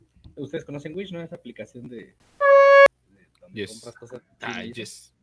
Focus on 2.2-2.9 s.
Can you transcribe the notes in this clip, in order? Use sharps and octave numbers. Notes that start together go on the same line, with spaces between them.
C#5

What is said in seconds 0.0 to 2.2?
Ustedes conocen Wish, ¿no? Esa aplicación de,